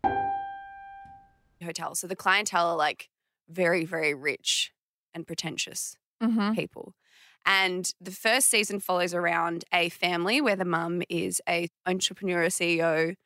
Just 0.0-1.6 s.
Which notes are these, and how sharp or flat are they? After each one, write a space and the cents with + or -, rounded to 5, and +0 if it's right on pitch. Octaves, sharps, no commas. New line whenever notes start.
G5 +10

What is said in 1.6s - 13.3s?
hotel. So the clientele are like very, very rich and pretentious Mhm. people. And the first season follows around a family where the mum is a entrepreneur, CEO.